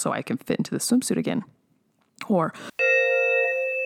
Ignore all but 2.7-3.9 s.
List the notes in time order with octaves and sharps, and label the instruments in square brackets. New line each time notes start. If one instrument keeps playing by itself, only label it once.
[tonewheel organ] A#4 F5 A#6 [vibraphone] C5 [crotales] E7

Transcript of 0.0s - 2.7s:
so I can fit into the swimsuit again or